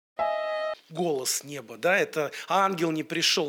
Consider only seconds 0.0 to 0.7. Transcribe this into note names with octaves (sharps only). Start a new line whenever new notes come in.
D#5 E5 G#5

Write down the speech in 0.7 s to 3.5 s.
голос неба, да, это ангел не пришел.